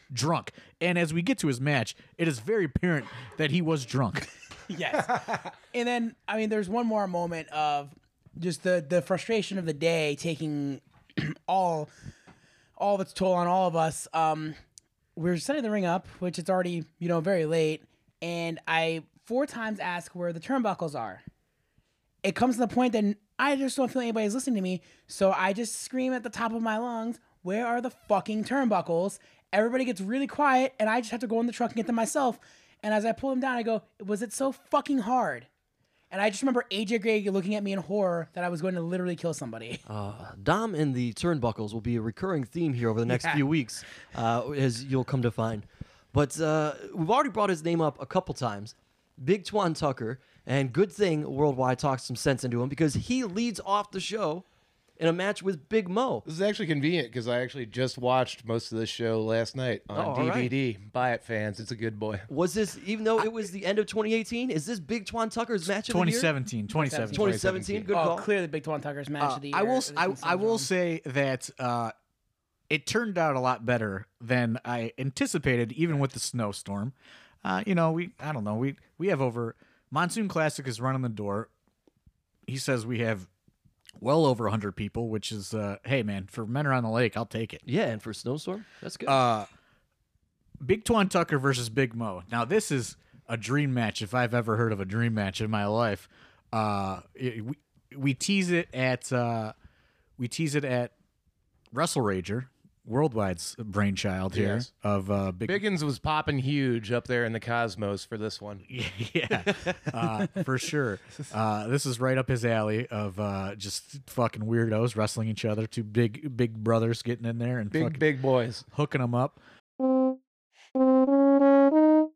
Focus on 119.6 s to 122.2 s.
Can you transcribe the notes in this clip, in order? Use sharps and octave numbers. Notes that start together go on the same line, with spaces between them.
C4
C4
C#4
C#4
D#4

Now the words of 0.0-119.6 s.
drunk. And as we get to his match, it is very apparent that he was drunk. Yes. and then I mean there's one more moment of just the the frustration of the day taking all all of its toll on all of us. Um we're setting the ring up, which it's already, you know, very late, and I four times ask where the turnbuckles are. It comes to the point that I just don't feel anybody's listening to me, so I just scream at the top of my lungs, "Where are the fucking turnbuckles?" Everybody gets really quiet, and I just have to go in the truck and get them myself. And as I pull them down, I go, "Was it so fucking hard?" And I just remember AJ Gray looking at me in horror that I was going to literally kill somebody. Dom and the turnbuckles will be a recurring theme here over the next Yeah. few weeks, uh, as you'll come to find. But uh, we've already brought his name up a couple times. Big Twan Tucker, and good thing Worldwide talks some sense into him because he leads off the show in a match with Big Mo. This is actually convenient because I actually just watched most of this show last night on Oh, all right. DVD. Buy it, fans. It's a good boy. Was this, even though it was the end of 2018, is this Big Twan Tucker's match of the year? 2017, 2017. 2017, good oh, call. clearly Big Twan Tucker's match Uh, of the year. I will. is I, I will say that uh, it turned out a lot better than I anticipated, even with the snowstorm. Uh, you know, we I don't know. We we have over Monsoon Classic is running the door. He says we have well over 100 people, which is uh, hey man, for men around the lake, I'll take it. Yeah, and for Snowstorm, that's good. Big Twan Tucker versus Big Mo. Now this is a dream match if I've ever heard of a dream match in my life. Uh, it- we we tease it at uh, we tease it at Wrestle Rager, Worldwide's brainchild here Yes. of uh, Big. Biggins was popping huge up there in the cosmos for this one. yeah, uh, for sure. Uh, this is right up his alley of uh, just fucking weirdos wrestling each other. Two big big brothers getting in there and Big, fucking- big boys. hooking them up.